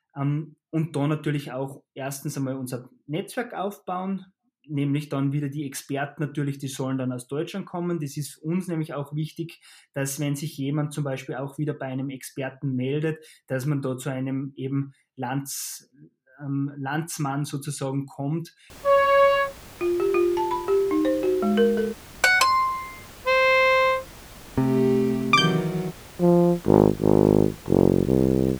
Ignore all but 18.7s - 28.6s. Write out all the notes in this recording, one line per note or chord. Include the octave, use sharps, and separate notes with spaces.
C#5
F4
G4
F4
A5
B5
G4
D#4
C5
F#4
G#3
A#4
A4
F#5
C6
C5
C3 A3 G4
D#3 E3 F#3 D6 G6
F3
G#1
G#1
F#1
C2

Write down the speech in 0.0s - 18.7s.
ähm, und da natürlich auch erstens einmal unser Netzwerk aufbauen, nämlich dann wieder die Experten natürlich, die sollen dann aus Deutschland kommen. Das ist uns nämlich auch wichtig, dass wenn sich jemand zum Beispiel auch wieder bei einem Experten meldet, dass man da zu einem eben Lands, ähm, Landsmann sozusagen kommt,